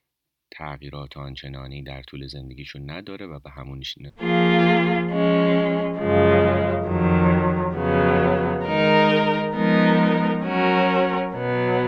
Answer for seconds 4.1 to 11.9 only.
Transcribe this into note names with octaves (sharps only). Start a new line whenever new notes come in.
F3 A#3 F4 G#4
F3 G#3 C#4
F#2 C#3 F3 G#3
F2 D#3 F#3
F2 C#3 F#3 B3
D#3 G#3 D#4 A#4
F3 G#3 B3 D#4 A#4
F#3 C#4 F#4 A#4
B2 F#3 B3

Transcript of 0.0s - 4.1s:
تغییرات آنچنانی در طول زندگیشون نداره و به همون